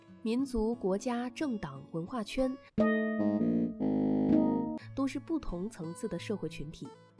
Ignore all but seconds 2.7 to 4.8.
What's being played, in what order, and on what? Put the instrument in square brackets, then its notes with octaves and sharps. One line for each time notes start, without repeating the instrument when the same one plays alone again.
[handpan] A3 D#5
[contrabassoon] G#2
A#1
G#1
[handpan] A#3 D#4